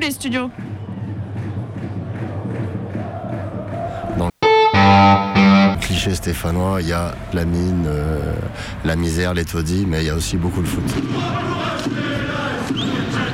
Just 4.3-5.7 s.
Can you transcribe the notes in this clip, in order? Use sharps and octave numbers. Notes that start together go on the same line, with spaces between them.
A4
G2
G2 G3